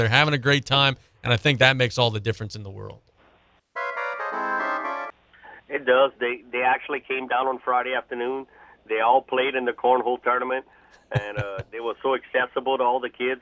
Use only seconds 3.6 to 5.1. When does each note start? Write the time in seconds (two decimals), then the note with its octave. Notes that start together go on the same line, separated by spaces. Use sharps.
3.76 B4 C#5 E5 F5 B5 C6
3.97 B4 C#5 D5 F5 A#5
4.19 G#4 A4 C5 C#5 D#5
4.32 G#3 C4 E4 A4 C5
4.59 C#4 D#4 G4 E5 A5 C6
4.84 C#4 F4 A4 D5 E5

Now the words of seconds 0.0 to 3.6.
They're having a great time, and I think that makes all the difference in the world.